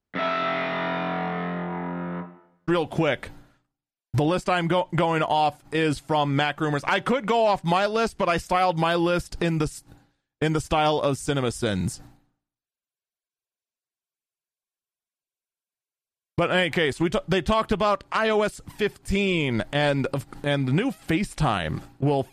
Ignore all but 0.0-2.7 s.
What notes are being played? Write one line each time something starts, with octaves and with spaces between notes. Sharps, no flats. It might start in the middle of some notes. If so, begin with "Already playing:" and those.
F2 E5